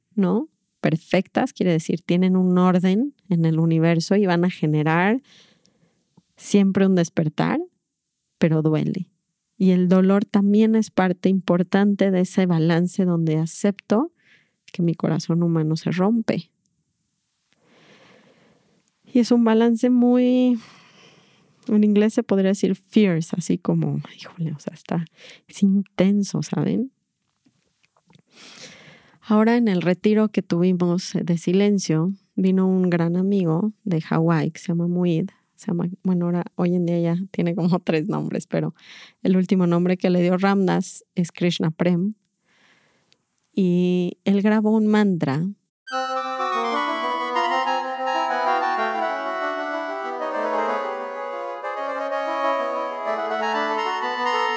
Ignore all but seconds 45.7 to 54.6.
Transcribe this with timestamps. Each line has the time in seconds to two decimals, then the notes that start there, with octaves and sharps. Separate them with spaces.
45.87 G6
45.92 C4 E6 F#6
46.08 C4
46.16 D6 E6
46.23 C4
46.39 F#4 D6 E6
46.51 A#3 C#6 D#6
46.63 C6 D6
46.72 D4 B5 C#6
46.87 E4
47.02 B3
47.19 B3
47.35 F4 A#5 C6
47.43 B5
47.50 C4 A#5 C6
47.66 C4 G#5 A#5
47.82 C4
47.98 C4
48.06 G#5 A#5
48.14 E4
48.30 B3 F#5 G#5
48.45 F#4 F5 G5
48.61 F#4 G5 A5
48.77 A3 F5 G5
48.94 E4
49.01 E5 F#5
49.09 C#4
49.25 F#4
49.41 D4
49.57 D4
49.73 E4
49.88 G4
50.04 B3
50.20 D#4 C#5 D#5
50.32 A3 C5 D5
50.44 B4 C#5
50.52 G#4 A#4 C5
50.68 B3 B4 C#5
50.83 G4
51.00 B3
51.16 G#4
51.32 F4
51.47 G#4
51.63 G#4 C5 D5
51.75 C#4 C#5 D#5
51.87 C5 D5
51.95 C#4 C#5 D#5
52.11 C#4 C#5 D#5
52.27 E4
52.43 E4
52.59 B3
52.74 E4
52.91 G#4
53.06 A3 D5 E5
53.18 E5 F#5
53.22 A3
53.30 E5 F#5
53.38 A3 G#5 A#5
53.53 D4 A5 B5
53.70 A4
53.77 A#5 C6
53.85 F#4
54.02 B3 A5 B5
54.18 B3
54.25 A#5 C6
54.33 A4